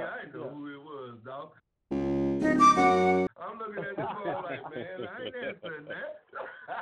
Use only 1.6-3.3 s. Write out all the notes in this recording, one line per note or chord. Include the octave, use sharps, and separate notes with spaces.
C#2
D1 D#4
D6
F#2 F#5